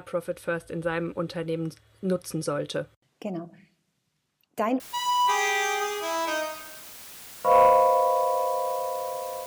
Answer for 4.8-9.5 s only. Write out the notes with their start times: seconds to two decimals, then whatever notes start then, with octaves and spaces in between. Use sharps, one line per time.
4.94 B5
5.29 G4 G#4
5.81 G#4
6.02 E4
6.27 D#4
7.44 B4 C5 D#5 F5 B5 C#6